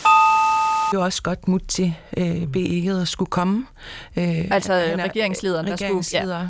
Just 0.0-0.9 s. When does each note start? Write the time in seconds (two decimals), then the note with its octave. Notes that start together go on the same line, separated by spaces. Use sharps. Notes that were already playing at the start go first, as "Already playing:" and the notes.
0.05 A5 D#6 E7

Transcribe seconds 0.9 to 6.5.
jo også godt, Mutti øh, B. skulle komme. Øh, altså han er, regeringslederen, der regeringsleder,